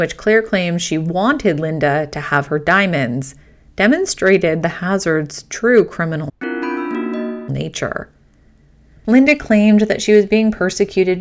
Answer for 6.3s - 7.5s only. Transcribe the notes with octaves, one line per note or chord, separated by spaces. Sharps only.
C4 D4 E4 F4 A#4
C#4 D4 F4 B5 G6 D7
E6
A#3 D#4 F#4
D#5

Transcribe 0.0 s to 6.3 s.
which Claire claims she wanted Linda to have her diamonds demonstrated the Hazzard's true criminal